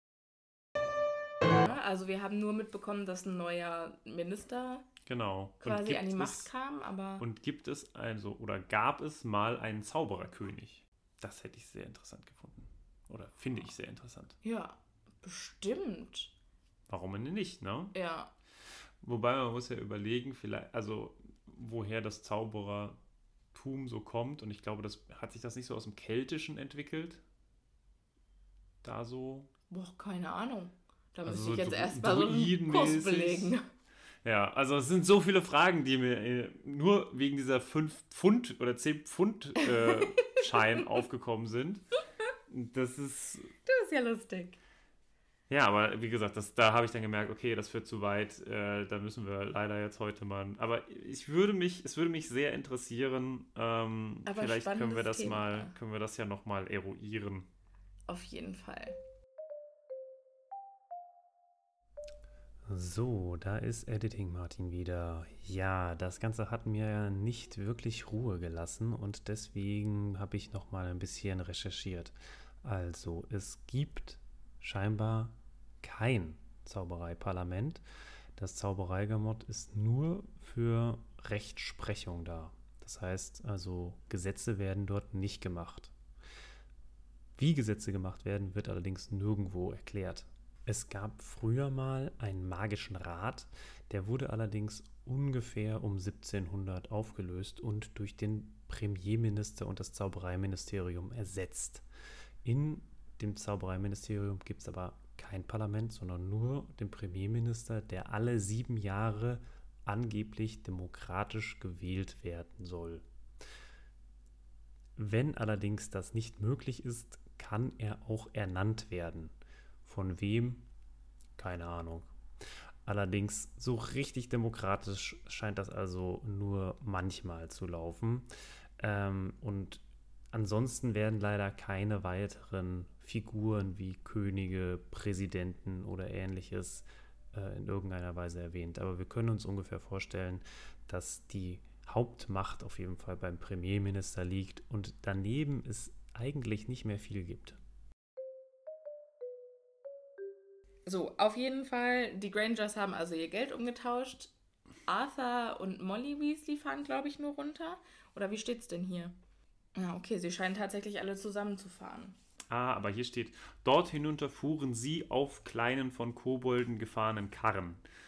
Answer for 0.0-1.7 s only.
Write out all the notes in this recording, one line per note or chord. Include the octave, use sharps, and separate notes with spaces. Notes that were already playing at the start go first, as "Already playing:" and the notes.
D5
A2 E3 C5
F#5